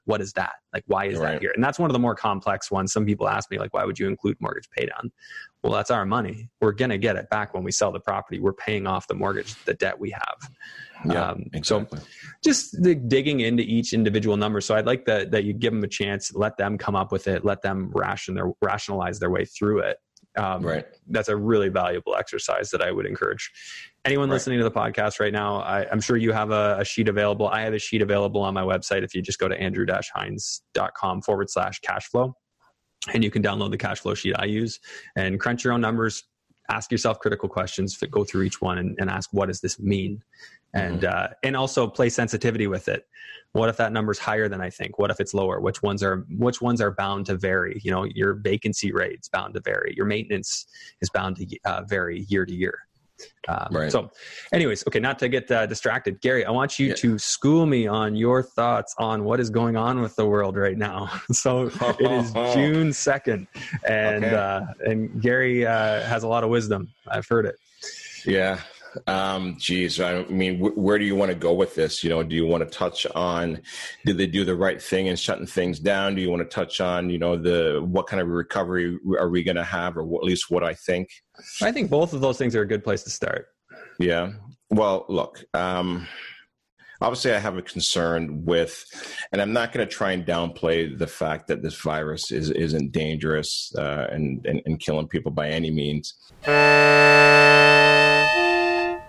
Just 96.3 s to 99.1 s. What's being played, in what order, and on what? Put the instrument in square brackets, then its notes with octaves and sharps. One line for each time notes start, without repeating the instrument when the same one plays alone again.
[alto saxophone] D3 [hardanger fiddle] D#5 A5
[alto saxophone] F4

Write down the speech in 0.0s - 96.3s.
What is that? Like why is right. that here? And that's one of the more complex ones. Some people ask me like, why would you include mortgage paydown? Well, that's our money. We're gonna get it back when we sell the property. We're paying off the mortgage, the debt we have. Yeah, um, exactly. So just the digging into each individual number. So I'd like that that you give them a chance, let them come up with it, let them ration their rationalize their way through it. Um, right. That's a really valuable exercise that I would encourage anyone right. listening to the podcast right now. I, am sure you have a, a, sheet available. I have a sheet available on my website. If you just go to andrew-hines.com forward slash cash flow, and you can download the cash flow sheet I use and crunch your own numbers. Ask yourself critical questions. Go through each one and, and ask, what does this mean? and mm-hmm. uh, and also play sensitivity with it. What if that number's higher than I think? What if it's lower? Which ones are which ones are bound to vary? You know, your vacancy rate's bound to vary. Your maintenance is bound to uh, vary year to year. Um, right. So, anyways, okay, not to get uh, distracted, Gary, I want you yeah. to school me on your thoughts on what is going on with the world right now. so it is June second, and okay. uh, and Gary uh, has a lot of wisdom. I've heard it. Yeah, um, geez, I mean, where do you want to go with this? You know, do you want to touch on did they do the right thing in shutting things down? Do you want to touch on, you know, the what kind of recovery are we going to have, or at least what I think? I think both of those things are a good place to start. Yeah. Well, look. Um, obviously I have a concern with, and I'm not going to try and downplay the fact that this virus is isn't dangerous uh, and, and, and killing people by any means.